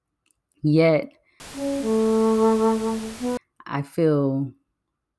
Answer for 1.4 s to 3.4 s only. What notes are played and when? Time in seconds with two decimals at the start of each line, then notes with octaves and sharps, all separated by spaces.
1.54 C#4
1.82 A3
3.20 B3